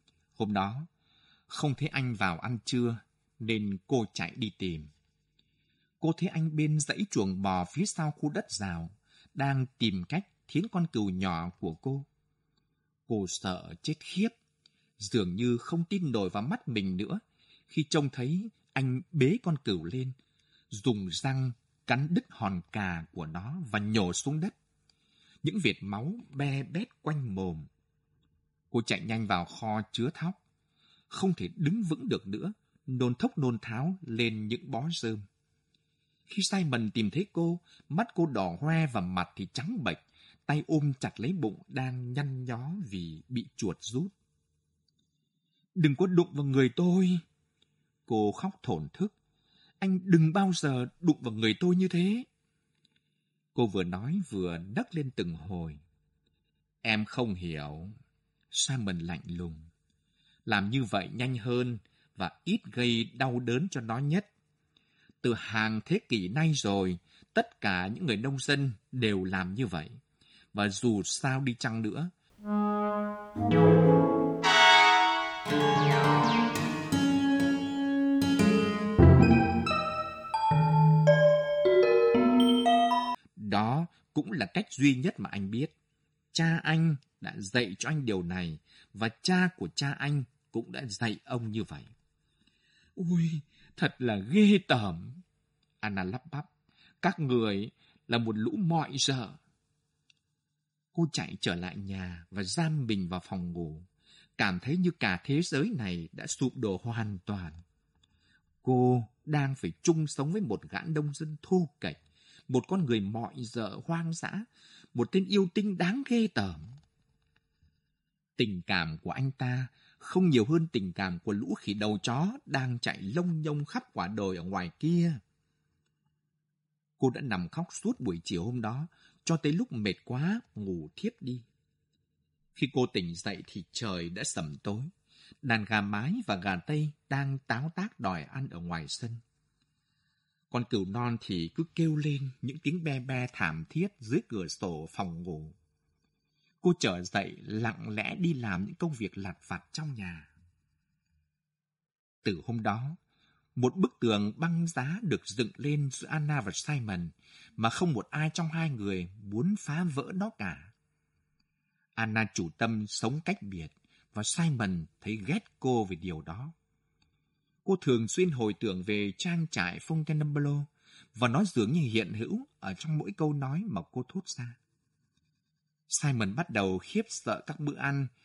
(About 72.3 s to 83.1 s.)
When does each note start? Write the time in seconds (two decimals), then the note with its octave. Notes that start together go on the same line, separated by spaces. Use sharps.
72.41 G#3
73.36 G#2 A#3
73.51 E3 G#4
73.64 E4 A4 C5
73.84 C#4
73.97 B3
74.44 E4 G#4 F#5 A#5 C#6
75.45 D3 F3 G#3
75.60 C#5
75.76 D3
75.91 A#3 G5
76.04 D4 C5 F#5
76.23 A#3
76.55 D#3
76.92 C#4
77.40 C#4
78.22 C#4
78.39 G#3
78.99 F2 C3 E3 E4
79.19 A#3 G5 D#7
79.31 G5
79.66 D#5 E6
80.34 A5
80.51 D#3
81.07 D5
81.65 F#4
81.83 A#4
82.15 B3
82.40 G7
82.66 F5
82.91 B5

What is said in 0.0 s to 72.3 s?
Hôm đó, không thấy anh vào ăn trưa, nên cô chạy đi tìm. Cô thấy anh bên dãy chuồng bò phía sau khu đất rào, đang tìm cách thiến con cừu nhỏ của cô. Cô sợ chết khiếp, dường như không tin nổi vào mắt mình nữa khi trông thấy anh bế con cừu lên, dùng răng cắn đứt hòn cà của nó và nhổ xuống đất. Những vệt máu be bét quanh mồm. Cô chạy nhanh vào kho chứa thóc. Không thể đứng vững được nữa, nôn thốc nôn tháo lên những bó rơm. Khi Simon tìm thấy cô, mắt cô đỏ hoe và mặt thì trắng bệch, tay ôm chặt lấy bụng đang nhăn nhó vì bị chuột rút. Đừng có đụng vào người tôi. Cô khóc thổn thức. Anh đừng bao giờ đụng vào người tôi như thế. Cô vừa nói vừa nấc lên từng hồi. Em không hiểu. Simon lạnh lùng. Làm như vậy nhanh hơn và ít gây đau đớn cho nó nhất. Từ hàng thế kỷ nay rồi, tất cả những người nông dân đều làm như vậy. Và dù sao đi chăng nữa,